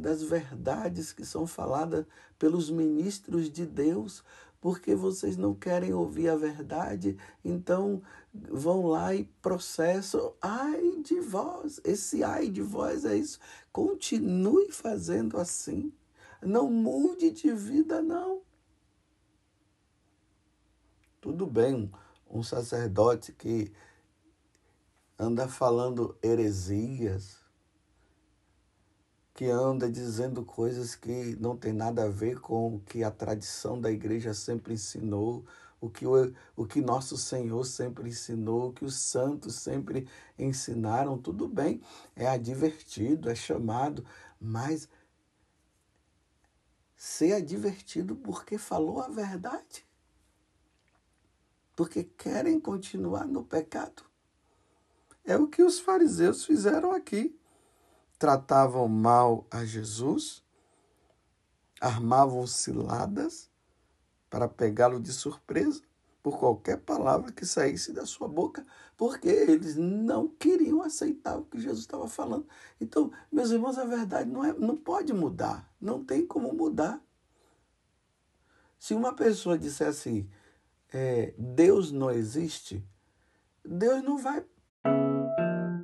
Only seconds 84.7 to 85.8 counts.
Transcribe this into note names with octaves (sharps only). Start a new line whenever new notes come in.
C#3 B3 E5
D#2 F3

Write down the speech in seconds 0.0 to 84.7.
das verdades que são faladas pelos ministros de Deus, porque vocês não querem ouvir a verdade, então vão lá e processam. Ai de vós, esse ai de vós é isso. Continue fazendo assim. Não mude de vida, não. Tudo bem, um sacerdote que anda falando heresias, que anda dizendo coisas que não tem nada a ver com o que a tradição da igreja sempre ensinou, o que, o, o que nosso Senhor sempre ensinou, o que os santos sempre ensinaram, tudo bem, é advertido, é chamado, mas ser advertido porque falou a verdade. Porque querem continuar no pecado. É o que os fariseus fizeram aqui tratavam mal a Jesus, armavam ciladas para pegá-lo de surpresa, por qualquer palavra que saísse da sua boca, porque eles não queriam aceitar o que Jesus estava falando. Então, meus irmãos, a verdade não, é, não pode mudar, não tem como mudar. Se uma pessoa disser assim, é, Deus não existe, Deus não vai